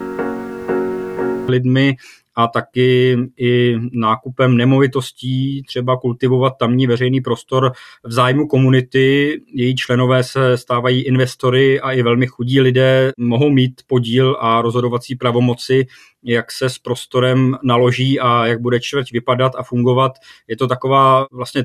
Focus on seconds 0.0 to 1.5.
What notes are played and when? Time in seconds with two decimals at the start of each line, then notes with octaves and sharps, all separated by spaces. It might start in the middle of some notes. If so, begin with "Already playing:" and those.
Already playing: F#3 A#3 C#4
0.19 F#3 A#3 C#4 F#4
0.68 F#3 A#3 C#4 F#4
1.17 F#3 A#3 C#4 F#4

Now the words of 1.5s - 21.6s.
lidmi a taky i nákupem nemovitostí, třeba kultivovat tamní veřejný prostor v zájmu komunity. Její členové se stávají investory a i velmi chudí lidé mohou mít podíl a rozhodovací pravomoci jak se s prostorem naloží a jak bude čtvrť vypadat a fungovat. Je to taková vlastně